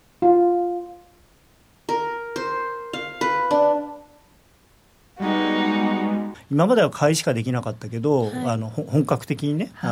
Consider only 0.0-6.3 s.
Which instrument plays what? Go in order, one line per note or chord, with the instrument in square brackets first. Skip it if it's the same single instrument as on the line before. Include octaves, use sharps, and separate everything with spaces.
[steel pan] F4
[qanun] A#4
C5
F5
B4
D4
[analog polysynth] G3 G#3 B3 [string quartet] D#4 F#4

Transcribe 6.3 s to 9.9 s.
今までは買いしかできなかったけど、あのほ本格的にね、はい。